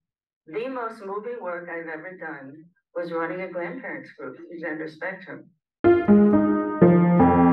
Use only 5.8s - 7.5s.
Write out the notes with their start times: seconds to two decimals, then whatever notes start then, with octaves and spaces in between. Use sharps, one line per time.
5.84 F4
6.08 G#3
6.33 D#4
6.82 F3
7.19 F2